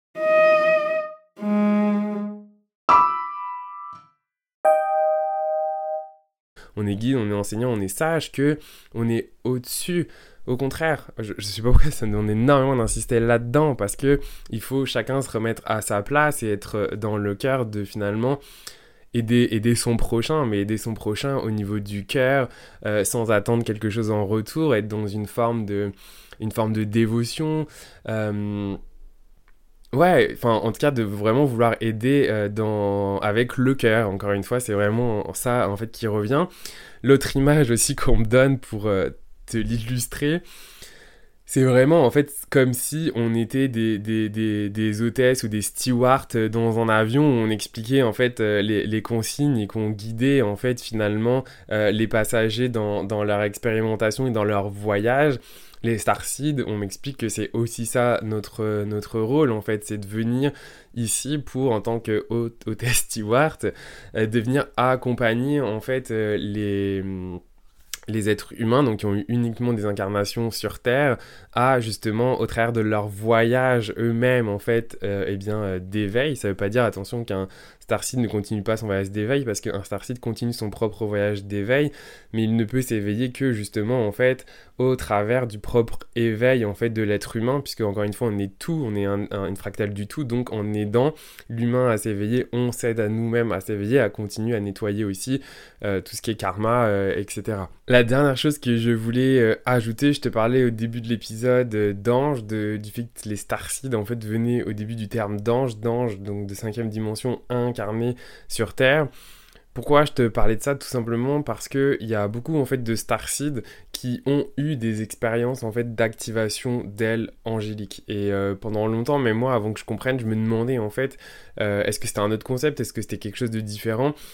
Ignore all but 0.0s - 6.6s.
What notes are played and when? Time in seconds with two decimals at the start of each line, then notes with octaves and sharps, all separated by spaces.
0.19 D#5
1.41 G#3
2.89 B5 D6 E6
4.65 D#5 G5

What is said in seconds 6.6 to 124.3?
on est guide, on est enseignant, on est sage que on est au-dessus au contraire, je, ne sais pas pourquoi ça nous donne énormément d'insister là-dedans, parce que il faut chacun se remettre à sa place et être dans le cœur de finalement aider, aider son prochain, mais aider son prochain au niveau du cœur, euh, sans attendre quelque chose en retour, être dans une forme de, une forme de dévotion. Euh, ouais, enfin, en tout cas, de vraiment vouloir aider euh, dans, avec le cœur. Encore une fois, c'est vraiment ça, en fait, qui revient. L'autre image aussi qu'on me donne pour l'illustrer. C'est vraiment en fait comme si on était des, des, des, hôtesses ou des stewards dans un avion où on expliquait en fait euh, les, les consignes et qu'on guidait en fait finalement euh, les passagers dans, dans, leur expérimentation et dans leur voyage. les Starseeds, on m'explique que c'est aussi ça notre, notre rôle en fait, c'est de venir ici pour, en tant que hôtesse steward, euh, de venir accompagner en fait les les êtres humains, donc qui ont eu uniquement des incarnations sur Terre, à justement, au travers de leur voyage eux-mêmes, en fait, euh, eh bien, euh, d'éveil. Ça veut pas dire, attention, qu'un Starseed ne continue pas son voyage d'éveil, parce qu'un Starseed continue son propre voyage d'éveil, mais il ne peut s'éveiller que, justement, en fait, au travers du propre éveil, en fait, de l'être humain, puisque, encore une fois, on est tout, on est une fractale du tout, donc en aidant l'humain à s'éveiller, on s'aide à nous-mêmes à s'éveiller, à continuer à nettoyer aussi euh, tout ce qui est karma, euh, etc. La dernière chose que je voulais euh, ajouter, je te parlais au début de l'épisode d'ange, du fait que les starseeds en fait venaient au début du terme d'ange, d'ange donc de cinquième dimension incarné sur Terre. Pourquoi je te parlais de ça? Tout simplement parce qu'il y a beaucoup en fait de starseeds qui ont eu des expériences en fait d'activation d'ailes angéliques. Et euh, pendant longtemps, même moi, avant que je comprenne, je me demandais en fait, euh, est-ce que c'était un autre concept, est-ce que c'était quelque chose de différent?